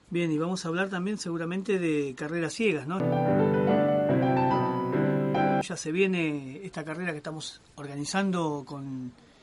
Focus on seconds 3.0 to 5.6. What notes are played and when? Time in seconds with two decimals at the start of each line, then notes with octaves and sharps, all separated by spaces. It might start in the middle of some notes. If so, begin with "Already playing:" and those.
Already playing: C3 E3 B3 D4 A4
3.12 G5
3.26 G2 D3 G3 B3
3.39 A4
3.54 B4
3.67 D3 A3 D4 F#5
3.88 F#5
4.09 C3 F#3 C4 E4
4.22 G5
4.37 A5
4.50 B2 F#3 C4 B5
4.92 D3 G3 C4 E4
5.34 D3 G3 C4 E4 G5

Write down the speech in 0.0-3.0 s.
Bien, y vamos a hablar también seguramente de carreras ciegas, ¿no?